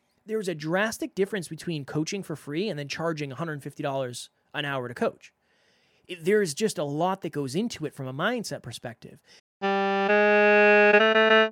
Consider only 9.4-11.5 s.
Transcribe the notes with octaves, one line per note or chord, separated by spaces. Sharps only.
G3
G#3
G#3
A3
A3
A3